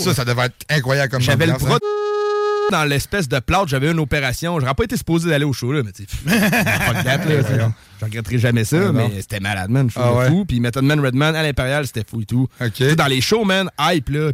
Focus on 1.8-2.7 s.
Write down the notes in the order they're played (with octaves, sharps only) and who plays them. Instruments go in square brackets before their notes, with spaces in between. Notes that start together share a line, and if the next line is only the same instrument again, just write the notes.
[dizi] G#4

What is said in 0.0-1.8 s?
Ça, ça devait être incroyable comme J'avais le bras hein.